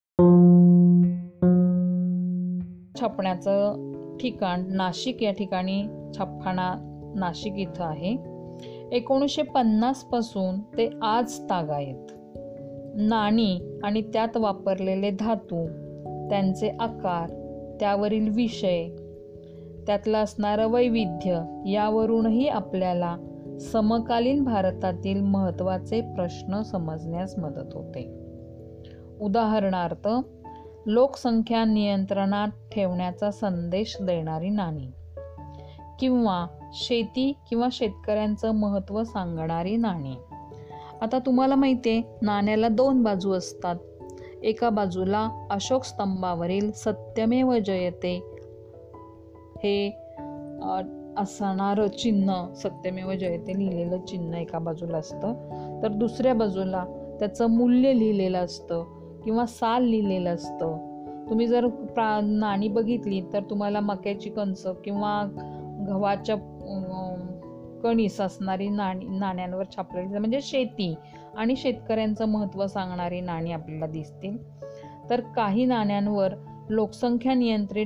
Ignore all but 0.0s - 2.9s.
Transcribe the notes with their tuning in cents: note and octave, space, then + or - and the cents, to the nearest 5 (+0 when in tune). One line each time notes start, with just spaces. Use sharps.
F3 +15
F3 +45